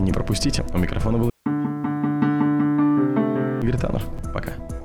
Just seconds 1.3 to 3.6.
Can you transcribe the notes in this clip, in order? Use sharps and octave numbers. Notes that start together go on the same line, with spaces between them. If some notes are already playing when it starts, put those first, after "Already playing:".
D3
D3
D3
D3
D3
D3
D3
D4
C3
A3
C3